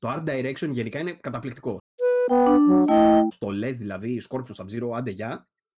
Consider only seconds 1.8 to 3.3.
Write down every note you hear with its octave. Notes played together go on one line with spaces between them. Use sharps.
B4
B3 G5
D4
F#3
A3 E4 D#5 G5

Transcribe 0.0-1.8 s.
Το art direction γενικά είναι καταπληκτικό.